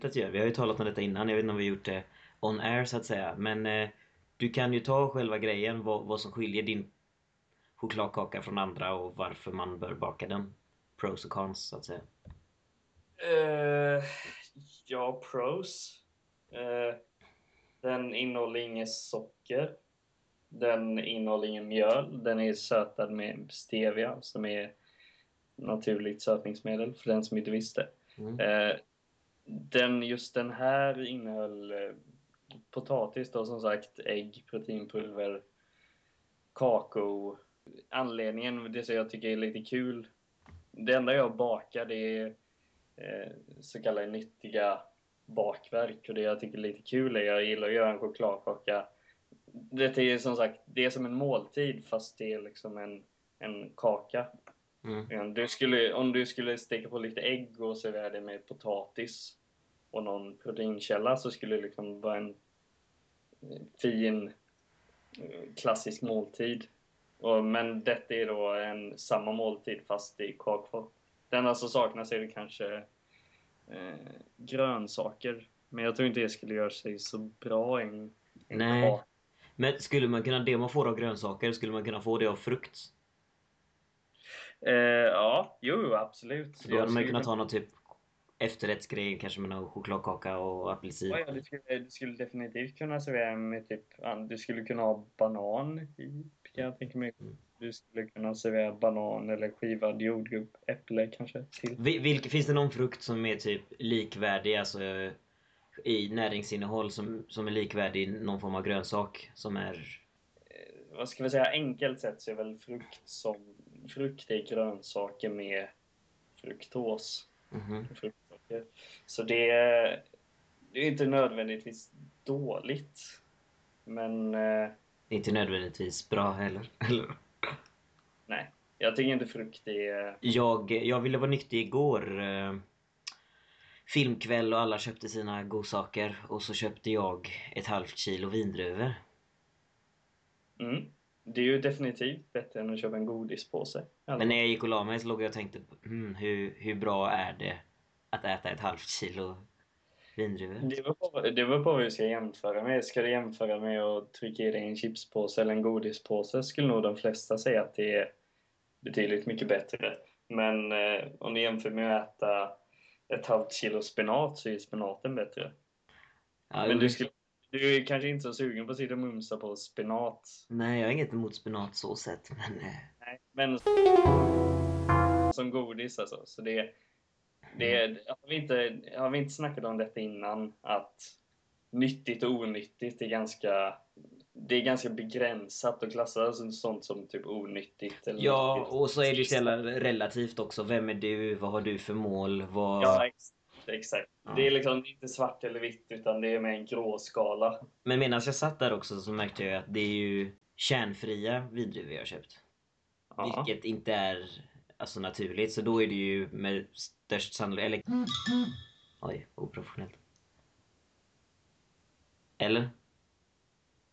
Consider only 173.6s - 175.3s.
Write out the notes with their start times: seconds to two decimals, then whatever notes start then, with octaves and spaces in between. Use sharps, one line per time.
173.66 G#4
173.77 G4
173.86 F#4
173.96 F4
174.05 F2 C#3 E3 E4
174.89 F2 C#3 E3 F4